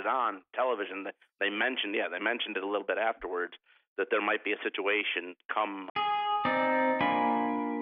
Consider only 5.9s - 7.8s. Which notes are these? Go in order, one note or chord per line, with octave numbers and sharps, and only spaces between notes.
G#4
C4 D#4 D5
A#3 D4 F4 G#5 B5